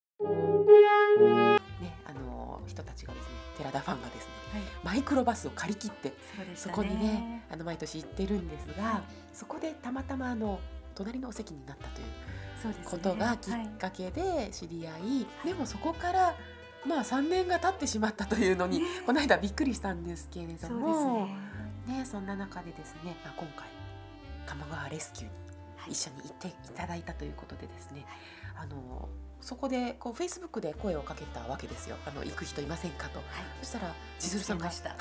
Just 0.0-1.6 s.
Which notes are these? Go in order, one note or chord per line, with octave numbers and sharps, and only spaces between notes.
G2 E3 G3 G#4
G#4
A#2 G3 G#4